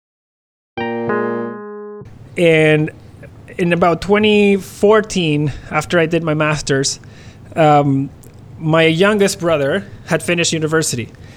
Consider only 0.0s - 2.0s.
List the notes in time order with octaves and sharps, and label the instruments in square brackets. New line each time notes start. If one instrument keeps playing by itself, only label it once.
[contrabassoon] A#2 [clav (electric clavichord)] G5 A#5
[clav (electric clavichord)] G#3